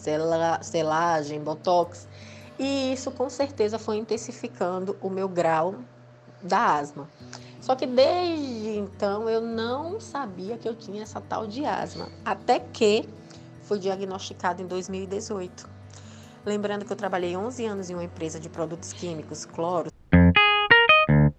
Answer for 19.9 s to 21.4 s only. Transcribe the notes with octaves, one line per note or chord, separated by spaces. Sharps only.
F2
G#4
A#4
D#5
D2